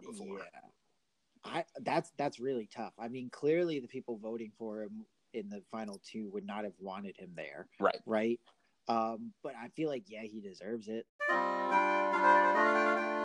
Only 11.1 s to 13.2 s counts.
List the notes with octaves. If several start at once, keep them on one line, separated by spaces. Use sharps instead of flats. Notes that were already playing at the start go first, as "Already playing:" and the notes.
D5
G3 C4 F4 D#5
G3 D4 F4 G5
G3 D4 F4 F5
C5
D5
C5
A3 D4 F4 D#5
F5
G5
F5
A3 D4 F4 G5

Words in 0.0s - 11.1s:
before. Yeah. I that's that's really tough. I mean, clearly the people voting for him in the final two would not have wanted him there, Right. right? Um, but I feel like yeah, he deserves it.